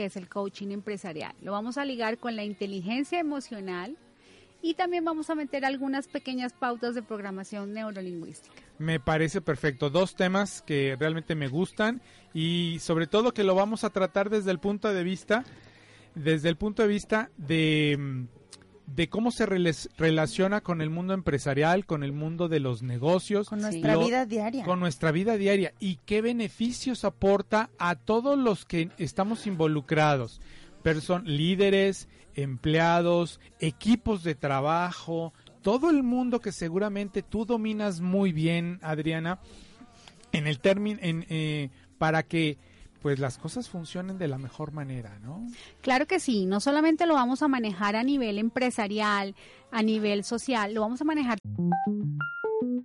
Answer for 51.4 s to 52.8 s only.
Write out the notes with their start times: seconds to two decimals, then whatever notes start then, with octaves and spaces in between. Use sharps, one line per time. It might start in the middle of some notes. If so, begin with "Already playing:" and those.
51.45 G#2
51.58 F3
51.72 G5
51.87 G#3
52.03 D3
52.21 F6
52.44 A4
52.62 B3